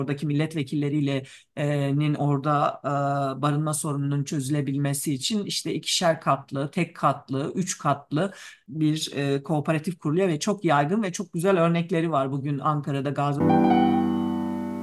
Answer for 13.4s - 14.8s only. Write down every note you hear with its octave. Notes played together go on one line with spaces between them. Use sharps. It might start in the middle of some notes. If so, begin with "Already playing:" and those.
Already playing: G2 E3 B3
G5
G5
F#5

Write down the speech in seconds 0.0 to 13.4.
Oradaki milletvekilleriyle e, nin orada e, barınma sorununun çözülebilmesi için işte ikişer katlı, tek katlı, üç katlı bir e, kooperatif kuruluyor ve çok yaygın ve çok güzel örnekleri var bugün Ankara'da Gazi